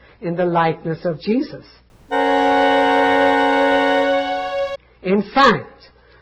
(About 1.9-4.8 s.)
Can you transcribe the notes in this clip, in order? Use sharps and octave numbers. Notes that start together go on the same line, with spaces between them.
C#4 A#4 C5 C#5 F#5